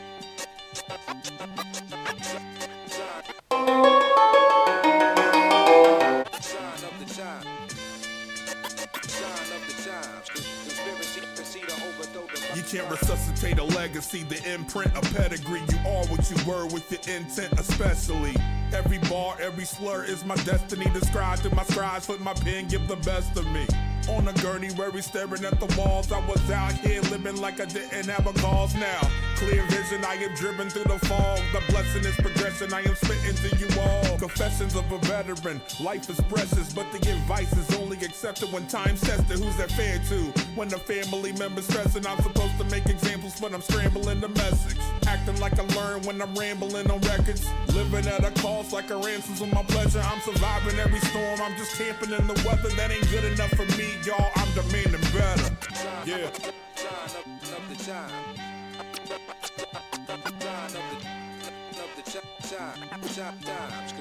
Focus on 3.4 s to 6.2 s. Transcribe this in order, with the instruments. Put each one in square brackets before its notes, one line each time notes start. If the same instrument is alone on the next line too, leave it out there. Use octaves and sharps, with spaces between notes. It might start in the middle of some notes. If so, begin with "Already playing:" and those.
[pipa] C4
C4
C#5
C#5
A4
C#5
A4
F#3
D#4
F#3
F#3
D#4
G4
E3
G3
C3